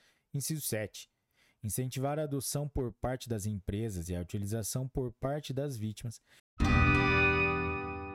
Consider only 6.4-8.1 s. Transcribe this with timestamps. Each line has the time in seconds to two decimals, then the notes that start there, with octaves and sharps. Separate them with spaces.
6.60 E2 G2 B2 G4 D5 F#5 D#6
6.95 G3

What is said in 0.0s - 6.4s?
Inciso 7. Incentivar a adoção por parte das empresas e a utilização por parte das vítimas